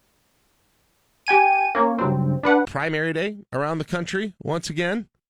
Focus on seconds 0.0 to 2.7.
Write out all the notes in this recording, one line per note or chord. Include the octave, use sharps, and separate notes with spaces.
G4 G5 G#5 D#7
A#3 C#4 C#5
G2 C#3 F#3 G3 C4
D4 B4 F#5